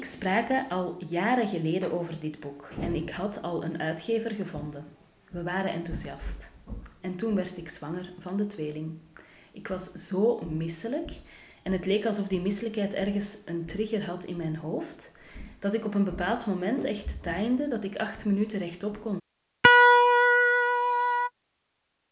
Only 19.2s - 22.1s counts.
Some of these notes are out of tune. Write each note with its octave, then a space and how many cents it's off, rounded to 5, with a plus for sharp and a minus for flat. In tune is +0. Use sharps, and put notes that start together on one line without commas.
B4 -25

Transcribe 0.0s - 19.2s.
spraken al jaren geleden over dit boek en ik had al een uitgever gevonden. We waren enthousiast. En toen werd ik zwanger van de tweeling. Ik was zo misselijk en het leek alsof die misselijkheid ergens een trigger had in mijn hoofd dat ik op een bepaald moment echt timede dat ik acht minuten rechtop kon